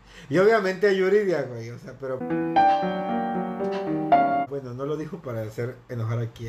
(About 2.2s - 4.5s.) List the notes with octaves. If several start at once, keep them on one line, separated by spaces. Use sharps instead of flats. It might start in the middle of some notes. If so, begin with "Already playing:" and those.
Already playing: E3 B3
E3
D4 G5
F#3
A#3
F#3
G3
D#3
C#4 F5